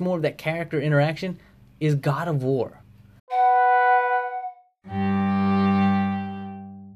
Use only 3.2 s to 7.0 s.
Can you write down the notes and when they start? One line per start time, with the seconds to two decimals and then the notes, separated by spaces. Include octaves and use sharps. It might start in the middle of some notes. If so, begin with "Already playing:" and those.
3.30 B4 F#5
4.88 G2 G4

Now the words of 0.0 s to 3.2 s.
more of that character interaction, is God of War.